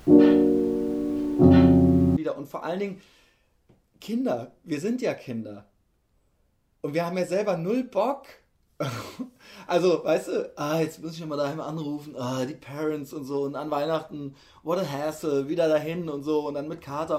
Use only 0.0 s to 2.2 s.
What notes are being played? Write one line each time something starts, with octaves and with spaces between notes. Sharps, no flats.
D3 F#3 A#3 D4
F2 C#3 F#3